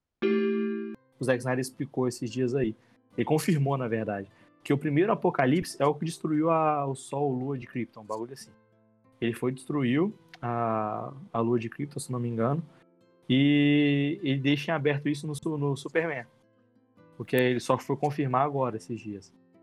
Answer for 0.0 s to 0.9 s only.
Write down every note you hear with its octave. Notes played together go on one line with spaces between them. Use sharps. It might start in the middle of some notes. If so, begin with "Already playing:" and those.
A3 E4 G4